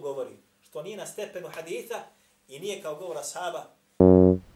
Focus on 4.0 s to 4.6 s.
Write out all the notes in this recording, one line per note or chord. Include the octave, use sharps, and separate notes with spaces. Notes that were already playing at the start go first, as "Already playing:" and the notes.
Already playing: F#2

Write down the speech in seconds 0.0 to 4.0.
govori, što nije na stepenu haditha i nije kao govor ashaba,